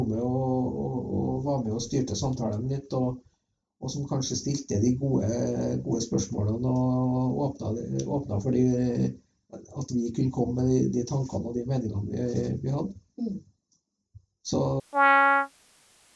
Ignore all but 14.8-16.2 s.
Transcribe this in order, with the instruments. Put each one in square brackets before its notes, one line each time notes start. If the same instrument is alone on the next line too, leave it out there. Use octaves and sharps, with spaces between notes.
[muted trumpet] C#4